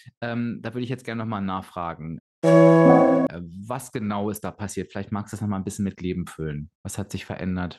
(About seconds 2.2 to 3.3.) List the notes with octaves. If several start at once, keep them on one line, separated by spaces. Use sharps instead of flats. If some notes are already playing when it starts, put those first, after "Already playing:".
E3 C#5
C4 D#5 F#5